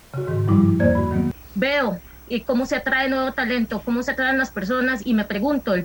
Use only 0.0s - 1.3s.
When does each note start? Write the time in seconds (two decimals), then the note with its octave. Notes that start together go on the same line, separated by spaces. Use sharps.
0.14 C#3 F#4
0.27 G#2 D#3
0.47 G2 F3 G3 E4 D6
0.80 E2 D3 A#3 C5 D5 G#6
0.95 F#4 B5
1.11 D#3 F#3 A#3 B3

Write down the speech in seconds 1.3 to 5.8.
veo eh, cómo se atrae nuevo talento, cómo se atraen las personas y me pregunto el